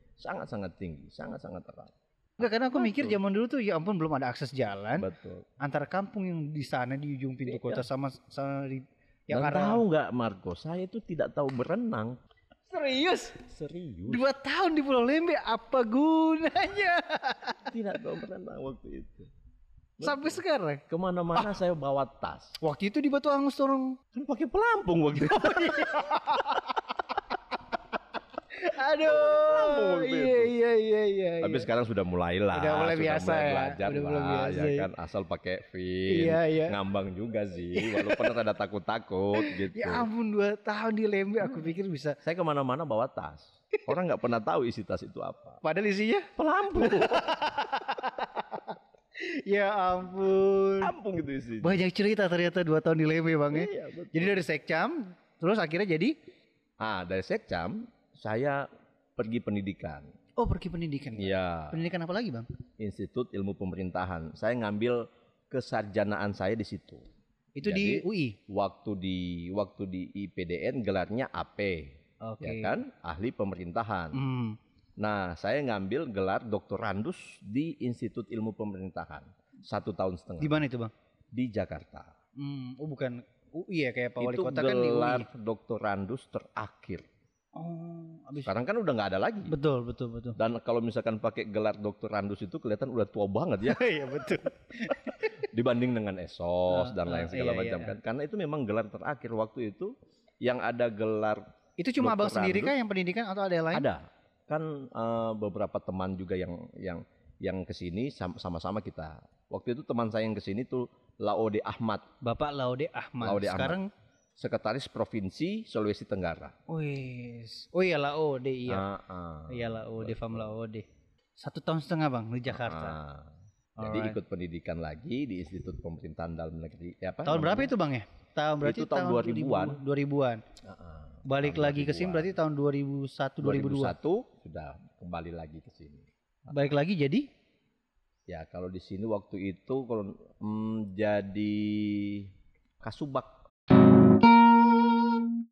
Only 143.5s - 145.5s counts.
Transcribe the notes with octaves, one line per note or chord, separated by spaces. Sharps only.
F2 G#2 C3 F#3
A#3 A#4